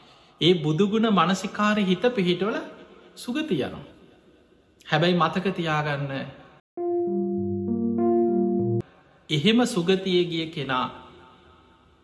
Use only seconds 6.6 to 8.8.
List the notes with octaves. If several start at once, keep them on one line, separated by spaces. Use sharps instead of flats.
F4
G3
G2
A#3
F4
G3
A#2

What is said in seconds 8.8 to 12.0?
එහෙම සුගතිය ගිය කෙනා